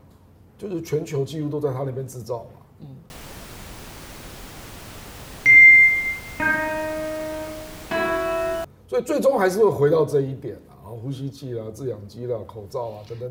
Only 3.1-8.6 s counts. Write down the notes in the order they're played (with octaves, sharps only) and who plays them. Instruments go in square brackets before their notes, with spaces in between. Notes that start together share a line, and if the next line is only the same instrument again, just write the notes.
[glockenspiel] C7
[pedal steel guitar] D#4 G6
[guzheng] E4 [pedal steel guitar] F#4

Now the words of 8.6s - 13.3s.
所以最终还是会回到这一点啊。啊，呼吸器啦、制氧机啦、口罩啊等等。